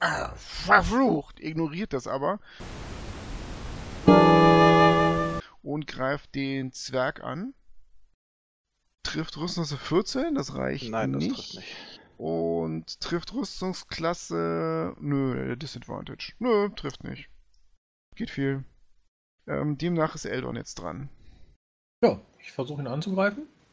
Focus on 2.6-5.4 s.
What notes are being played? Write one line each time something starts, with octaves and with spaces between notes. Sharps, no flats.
E3 F#3 D4 G#4 A#4 D5 D6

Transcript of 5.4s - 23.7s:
und greift den Zwerg an. Trifft Rüstungsklasse 14, das reicht Nein, das nicht. trifft nicht. Und trifft Rüstungsklasse. Nö, Disadvantage. Nö, trifft nicht. Geht viel. Ähm, demnach ist Eldon jetzt dran. Ja, ich versuche ihn anzugreifen.